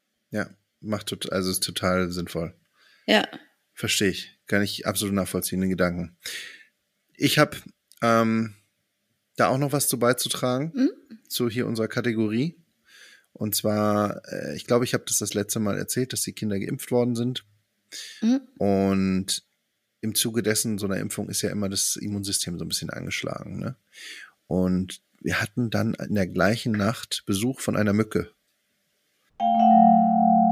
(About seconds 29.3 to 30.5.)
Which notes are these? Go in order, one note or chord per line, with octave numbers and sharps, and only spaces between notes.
A3 F5 G5
A3 E5 F#5
F#3